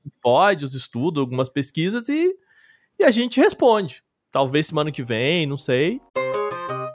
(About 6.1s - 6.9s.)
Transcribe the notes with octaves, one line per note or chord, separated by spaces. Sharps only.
C3 C5
G#3 C#5
F3 C5
C3 D#5